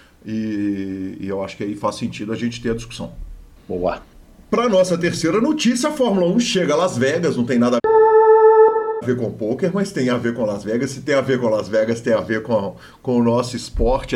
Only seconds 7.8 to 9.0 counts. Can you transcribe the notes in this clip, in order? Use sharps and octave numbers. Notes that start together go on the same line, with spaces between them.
A4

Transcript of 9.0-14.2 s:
ver com poker, mas tem a ver com Las Vegas. Se tem a ver com Las Vegas, tem a ver com, com o nosso esporte,